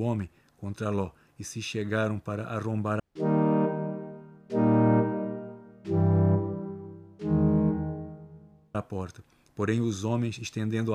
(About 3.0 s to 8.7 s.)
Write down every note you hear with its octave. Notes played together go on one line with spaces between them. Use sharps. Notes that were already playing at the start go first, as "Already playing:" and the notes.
D#3 G3 A#3 D#4
A#2 G3 A#3 D#4
G2 E3 G3
E2 D#3 G#3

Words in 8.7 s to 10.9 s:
a porta. Porém, os homens, estendendo